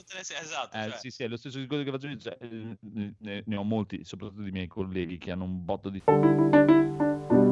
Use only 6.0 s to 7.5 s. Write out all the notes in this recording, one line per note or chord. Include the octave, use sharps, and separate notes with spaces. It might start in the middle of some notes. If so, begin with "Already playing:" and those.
D3 G3 A4
E4
E4
D4
E4
D4
B2 G3 D4